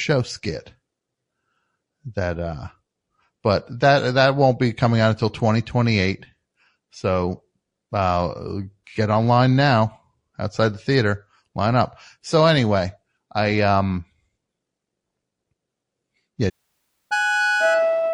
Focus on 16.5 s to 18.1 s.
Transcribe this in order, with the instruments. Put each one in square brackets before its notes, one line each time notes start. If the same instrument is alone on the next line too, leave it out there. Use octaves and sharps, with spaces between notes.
[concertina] G#5 F#6
[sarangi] E5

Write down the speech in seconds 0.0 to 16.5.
Show skit. That uh, but that that won't be coming out until 2028. So uh, get online now outside the theater, line up. So anyway, I um yeah,